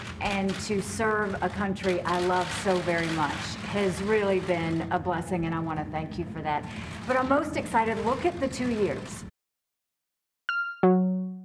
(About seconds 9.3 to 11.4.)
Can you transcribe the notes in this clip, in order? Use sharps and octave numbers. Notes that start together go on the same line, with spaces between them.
F6
F#3